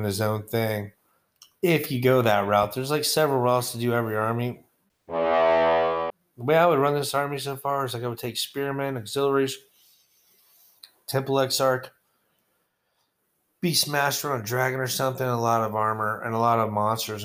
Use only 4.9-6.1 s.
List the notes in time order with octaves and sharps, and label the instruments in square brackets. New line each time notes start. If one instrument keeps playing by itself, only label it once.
[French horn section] E2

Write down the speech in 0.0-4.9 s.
his own thing. If you go that route, there's like several routes to do every army.